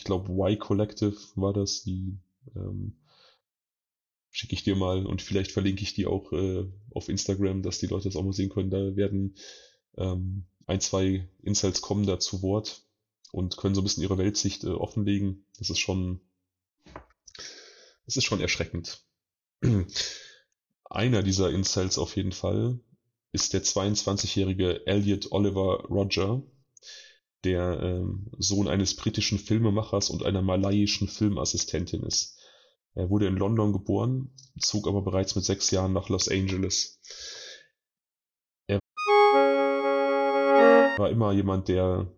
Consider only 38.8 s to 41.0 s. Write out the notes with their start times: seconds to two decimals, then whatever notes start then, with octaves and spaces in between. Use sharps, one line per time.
38.98 D#6
39.08 G#4 C#6
39.33 C#4
39.57 G#4
39.83 C#4
40.08 G#4
40.33 C#4
40.54 C#6
40.58 A#3 A#5